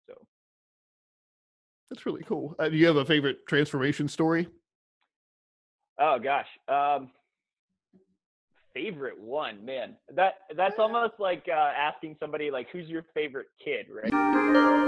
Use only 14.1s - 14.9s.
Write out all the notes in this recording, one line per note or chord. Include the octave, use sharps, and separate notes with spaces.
D4 G4 A#4
D4 G#4 C5
D#5
A#4 C5 D5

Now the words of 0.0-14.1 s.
So that's really cool. Uh, do you have a favorite transformation story? Oh gosh, um, favorite one, man. That that's almost like uh, asking somebody like, "Who's your favorite kid?" Right?